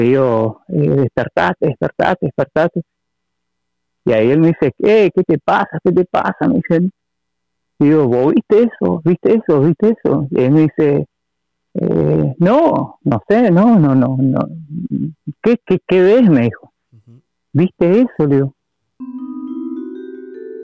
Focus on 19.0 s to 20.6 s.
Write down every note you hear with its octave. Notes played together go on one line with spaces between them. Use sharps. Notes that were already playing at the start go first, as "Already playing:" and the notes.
Already playing: B3 C4
D#4
E4
F#4
G4
F#4
A4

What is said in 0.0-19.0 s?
digo, eh, despertate, despertate, despertate. Y ahí él me dice, ¿qué? ¿Qué te pasa? ¿Qué te pasa? Me dice, digo, ¿vos viste eso? ¿Viste eso? ¿Viste eso? Y él me dice, eh, no, no sé, no, no, no, no. ¿Qué, qué, qué ves? Me dijo. ¿Viste eso? Le digo,